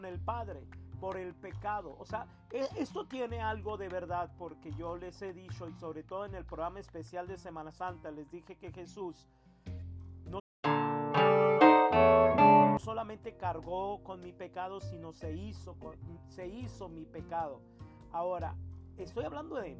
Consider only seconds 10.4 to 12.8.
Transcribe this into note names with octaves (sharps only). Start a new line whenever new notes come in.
A#2 D3
C#3 G3 A4 D5
D#4 C5 F#5
E2 A3 C#5
C#3 G#3 D4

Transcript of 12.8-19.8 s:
solamente cargó con mi pecado, sino se hizo, se hizo mi pecado. Ahora, estoy hablando de